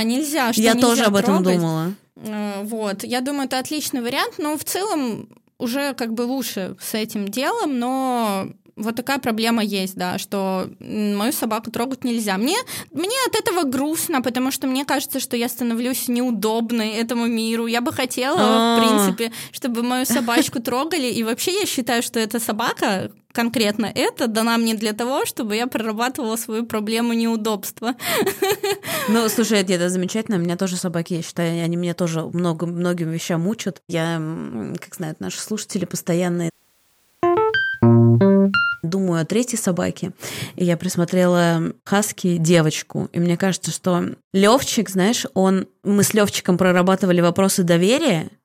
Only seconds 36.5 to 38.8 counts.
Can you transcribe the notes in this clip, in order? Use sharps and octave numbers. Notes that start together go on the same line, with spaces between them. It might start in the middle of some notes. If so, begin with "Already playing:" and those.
F4
A4
G6
A#2
G3
F6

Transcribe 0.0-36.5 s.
нельзя. Что Я нельзя тоже об этом трогать. думала. Э, Вот, я думаю, это отличный вариант, но в целом уже как бы лучше с этим делом, но вот такая проблема есть, да, что мою собаку трогать нельзя. Мне, мне от этого грустно, потому что мне кажется, что я становлюсь неудобной этому миру. Я бы хотела, А. в принципе, чтобы мою собачку трогали. И вообще я считаю, что эта собака, конкретно это, дана мне для того, чтобы я прорабатывала свою проблему неудобства. Ну, слушай, это, это замечательно. У меня тоже собаки, я считаю, они меня тоже много, многим вещам учат. Я, как знают наши слушатели, постоянно